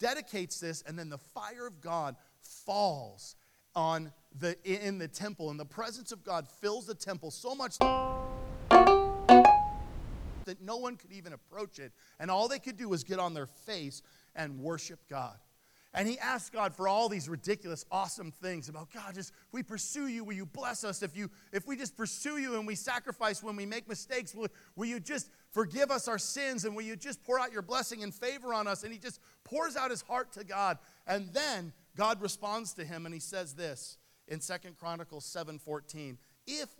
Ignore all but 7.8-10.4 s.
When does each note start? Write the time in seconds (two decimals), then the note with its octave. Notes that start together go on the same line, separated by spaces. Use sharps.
7.81 C4
8.71 A#3 F4 F#4
8.87 G4
9.29 B3 F#4
9.45 G#5